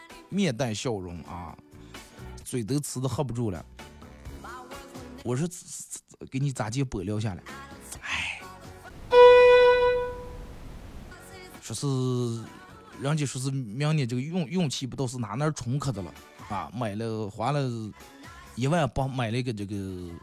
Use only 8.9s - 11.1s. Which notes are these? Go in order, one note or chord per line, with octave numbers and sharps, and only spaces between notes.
B4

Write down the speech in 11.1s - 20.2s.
说是人家说是明年这个运运气不都是哪哪儿冲克的了啊？买了花了一万八买了一个这个